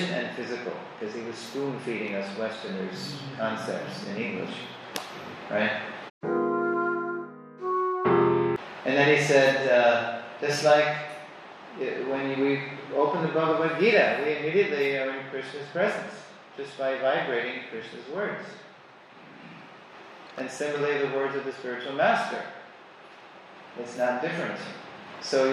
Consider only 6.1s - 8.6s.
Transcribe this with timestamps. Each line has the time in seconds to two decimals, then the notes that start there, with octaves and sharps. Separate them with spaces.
6.23 D#3 G#3 B3 F4
7.60 F#4
8.05 F2 C3 F3 G#3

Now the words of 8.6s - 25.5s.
And then he said, uh, just like uh, when we open the Bhagavad Gita, we immediately are in Krishna's presence just by vibrating Krishna's words. And similarly, the words of the spiritual master. It's not different. So